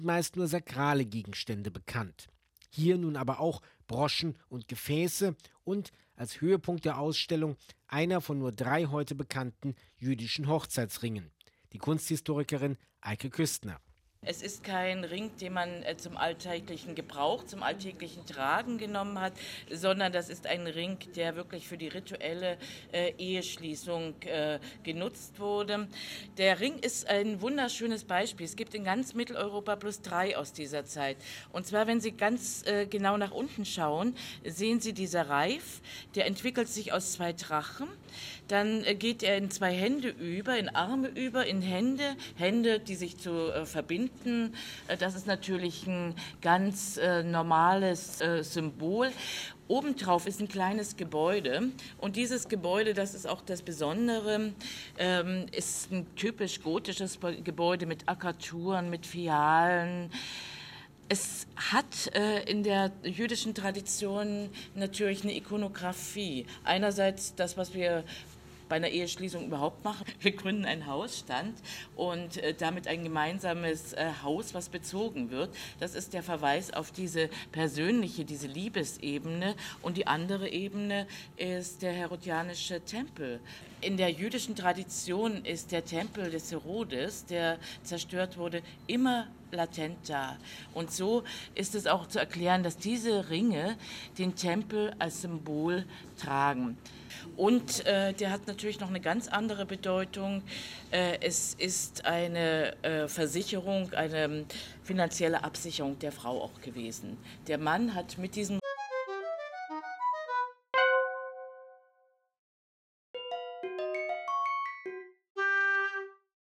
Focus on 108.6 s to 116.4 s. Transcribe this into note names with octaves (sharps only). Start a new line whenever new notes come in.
C#5
G#5
C5
G4
E5
D5
F#5
D#4
F#5
B5
D#5
B4
C5 F#5
B4
F5
F#4
D#5
C#7
F5
C#6
C#7
B6
F#4
G4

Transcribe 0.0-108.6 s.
meist nur sakrale Gegenstände bekannt. Hier nun aber auch Broschen und Gefäße und als Höhepunkt der Ausstellung einer von nur drei heute bekannten jüdischen Hochzeitsringen. Die Kunsthistorikerin Eike Küstner. Es ist kein Ring, den man äh, zum alltäglichen Gebrauch, zum alltäglichen Tragen genommen hat, sondern das ist ein Ring, der wirklich für die rituelle äh, Eheschließung äh, genutzt wurde. Der Ring ist ein wunderschönes Beispiel. Es gibt in ganz Mitteleuropa plus drei aus dieser Zeit. Und zwar, wenn Sie ganz äh, genau nach unten schauen, sehen Sie dieser Reif, der entwickelt sich aus zwei Drachen. Dann äh, geht er in zwei Hände über, in Arme über, in Hände, Hände, die sich zu äh, verbinden Ägypten. Äh, das ist natürlich ein ganz äh, normales äh, Symbol. Obendrauf ist ein kleines Gebäude und dieses Gebäude, das ist auch das Besondere, ähm, ist ein typisch gotisches Gebäude mit Akkaturen, mit Fialen. Es hat äh, in der jüdischen Tradition natürlich eine Ikonografie. Einerseits das, was wir bei einer Eheschließung überhaupt machen. Wir gründen einen Hausstand und äh, damit ein gemeinsames äh, Haus, was bezogen wird. Das ist der Verweis auf diese persönliche, diese Liebesebene. Und die andere Ebene ist der herodianische Tempel. In der jüdischen Tradition ist der Tempel des Herodes, der zerstört wurde, immer latent da. Und so ist es auch zu erklären, dass diese Ringe den Tempel als Symbol tragen. Und äh, der hat natürlich noch eine ganz andere Bedeutung. Äh, es ist eine äh, Versicherung, eine finanzielle Absicherung der Frau auch gewesen. Der Mann hat mit diesem